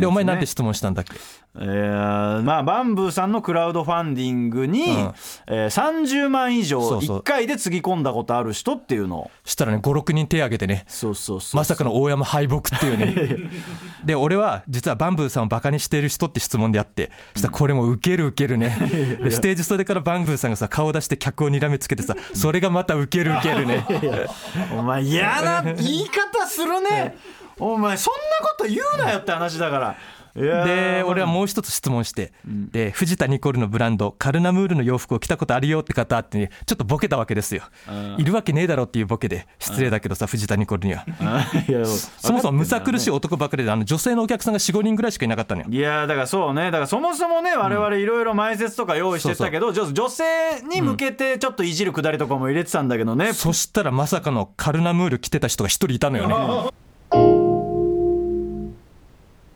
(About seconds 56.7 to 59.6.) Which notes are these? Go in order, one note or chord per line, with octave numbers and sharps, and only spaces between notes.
A#1 D#3 G#3 F4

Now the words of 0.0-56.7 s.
でお前なんて質問したんだっけ？えーまあバンブーさんのクラウドファンディングに、ん。えー30万以上そうそう。1回でつぎ込んだことある人っていうのを。したらね56人手挙げてね。そうそうそう。まさかの大山敗北っていうねで俺は実はバンブーさんをバカにしている人って質問であってそしたらこれもウケるウケるね。でステージ袖からバンブーさんがさ顔出して客をにらみつけてさ それがまたウケるウケるね。お前嫌な 言い方するね。お前そんなこと言うなよって話だからで俺はもう一つ質問して、で藤田ニコルのブランドカルナムールの洋服を着たことあるよって方って、ね、ちょっとボケたわけですよ、いるわけねえだろっていうボケで失礼だけどさ藤田ニコルには。そもそもむさ苦しいい男ばかりであの女性のお客さんが45人ぐらいしかいなかったのよ。いやだからそうね。だからそもそもね我々いろいろ前説とか用意してたけど、女女性に向けてちょっといじるくだりとかも入れてたんだけどね、そしたらまさかのカルナムール着てた人が一人いたのよね